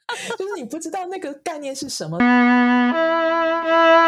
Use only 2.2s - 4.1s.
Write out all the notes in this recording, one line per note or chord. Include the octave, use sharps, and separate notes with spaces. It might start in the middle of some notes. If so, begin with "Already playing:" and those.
Already playing: B3
E4
E4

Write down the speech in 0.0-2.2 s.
就是你不知道那个概念是什么。